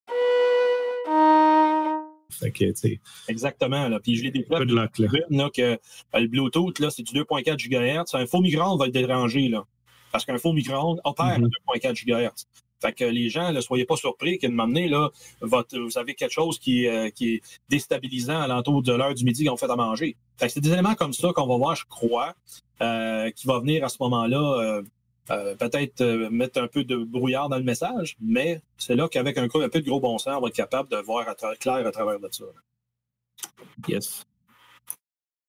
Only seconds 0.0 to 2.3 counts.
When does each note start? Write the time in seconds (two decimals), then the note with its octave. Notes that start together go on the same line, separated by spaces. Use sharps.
0.12 B4
1.09 D#4